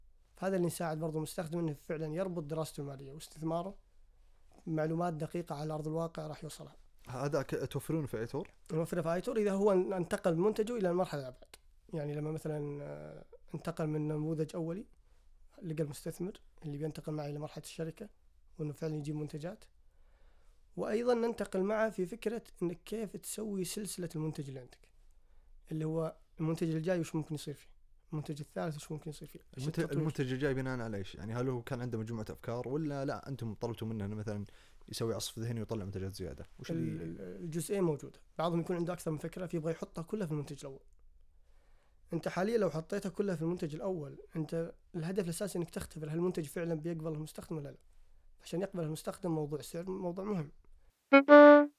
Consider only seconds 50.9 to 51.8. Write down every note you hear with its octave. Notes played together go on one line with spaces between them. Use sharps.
C#4
D4